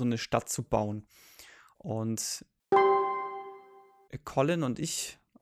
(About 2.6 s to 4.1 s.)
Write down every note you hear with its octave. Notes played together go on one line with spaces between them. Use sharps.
G4 C6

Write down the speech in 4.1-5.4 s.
Colin und ich